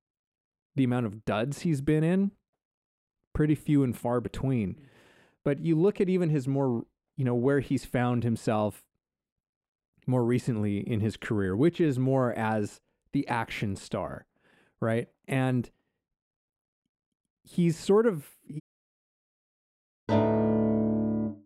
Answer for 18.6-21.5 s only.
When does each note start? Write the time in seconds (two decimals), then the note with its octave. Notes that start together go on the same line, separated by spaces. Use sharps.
20.09 D2 A2 A3 D4 D#4 B4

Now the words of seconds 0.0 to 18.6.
the amount of duds he's been in pretty few and far between but you look at even his more, you know, where he's found himself more recently in his career, which is more as the action star, right? And he's sort of,